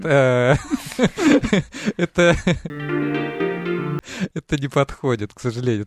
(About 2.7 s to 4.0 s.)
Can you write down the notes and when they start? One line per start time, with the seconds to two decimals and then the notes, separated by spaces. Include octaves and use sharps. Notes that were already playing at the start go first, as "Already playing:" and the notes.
Already playing: D3
2.80 G4
2.89 D4 F4
3.02 A#3
3.14 D#4 G4
3.40 F3 D#4 G4
3.65 F4 A4
3.78 D3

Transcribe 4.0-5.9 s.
это не подходит, к сожалению.